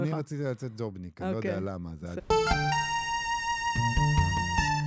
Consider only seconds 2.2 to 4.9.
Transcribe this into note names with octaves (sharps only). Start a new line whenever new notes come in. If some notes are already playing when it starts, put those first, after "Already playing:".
E3 A4
F5
D3 G5
A#5
A#2
D3
F2
F2
D3 A5